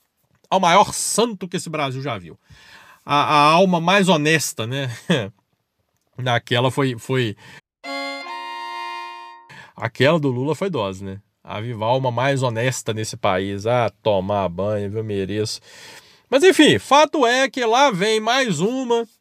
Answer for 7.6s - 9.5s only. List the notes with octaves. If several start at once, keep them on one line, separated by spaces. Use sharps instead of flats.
C#4 F5
F4 A#5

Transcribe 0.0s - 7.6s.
ao maior santo que esse Brasil já viu. A, a alma mais honesta, né? Naquela foi, foi.